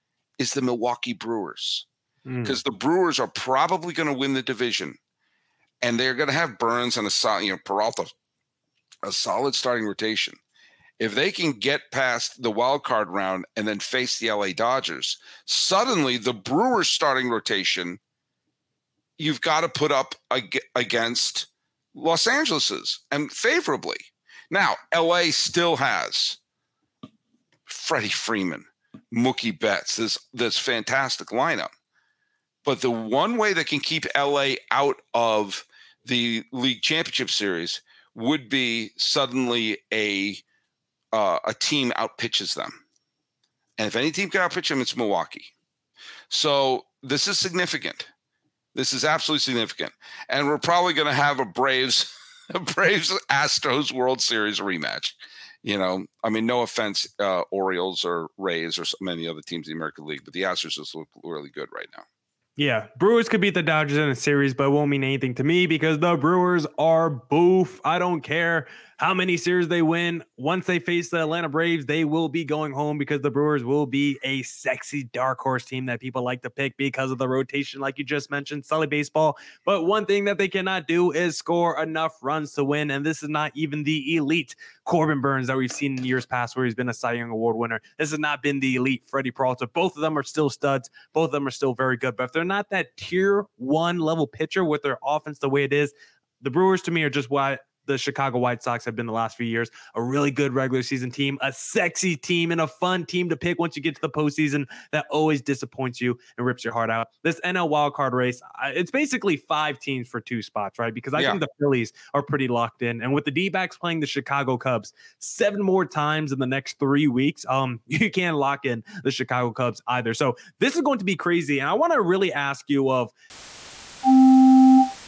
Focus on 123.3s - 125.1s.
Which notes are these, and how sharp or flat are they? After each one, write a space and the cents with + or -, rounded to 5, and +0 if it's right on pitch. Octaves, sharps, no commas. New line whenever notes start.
C4 +0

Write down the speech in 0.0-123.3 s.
is the Milwaukee Brewers Mm. because the Brewers are probably going to win the division, and they're going to have Burnes and a solid, you know, Peralta, a solid starting rotation. If they can get past the wild card round and then face the LA Dodgers, suddenly the Brewers starting rotation, you've got to put up ag- against Los Angeles's and favorably. Now, LA still has Freddie Freeman, Mookie Betts, this this fantastic lineup. But the one way that can keep LA out of the league championship series would be suddenly a uh, a team outpitches them. And if any team can outpitch them, it's Milwaukee. So this is significant. This is absolutely significant. And we're probably going to have a Braves a Braves Astros World Series rematch. You know, I mean, no offense, uh, Orioles or Rays or so many other teams in the American League, but the Astros just look really good right now. Yeah, Brewers could beat the Dodgers in a series, but it won't mean anything to me because the Brewers are boof. I don't care how many series they win. Once they face the Atlanta Braves, they will be going home because the Brewers will be a sexy dark horse team that people like to pick because of the rotation, like you just mentioned, Sully baseball. But one thing that they cannot do is score enough runs to win. And this is not even the elite Corbin Burnes that we've seen in years past, where he's been a Cy Young Award winner. This has not been the elite Freddie Peralta. Both of them are still studs. Both of them are still very good. But if they're not that tier one level pitcher with their offense the way it is, the Brewers to me are just why the Chicago White Sox have been the last few years. A really good regular season team, a sexy team, and a fun team to pick once you get to the postseason that always disappoints you and rips your heart out. This NL wildcard race, it's basically five teams for two spots, right? Because I yeah. think the Phillies are pretty locked in. And with the D backs playing the Chicago Cubs seven more times in the next three weeks, um, you can't lock in the Chicago Cubs either. So this is going to be crazy. And I want to really ask you of